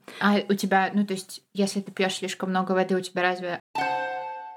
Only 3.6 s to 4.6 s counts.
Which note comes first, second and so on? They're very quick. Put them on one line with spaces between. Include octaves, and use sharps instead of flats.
A5 F#5 C5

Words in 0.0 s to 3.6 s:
А у тебя, ну то есть, если ты пьешь слишком много воды, у тебя разве